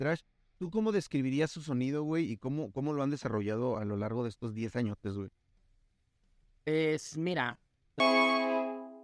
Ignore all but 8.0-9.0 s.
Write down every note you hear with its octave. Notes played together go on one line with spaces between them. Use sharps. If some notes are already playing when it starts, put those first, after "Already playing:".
Already playing: C4 E4 G#4 C#6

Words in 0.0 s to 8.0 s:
trash, ¿tú cómo describirías su sonido, güey? ¿Y cómo, cómo lo han desarrollado a lo largo de estos 10 años, güey? Es, mira, a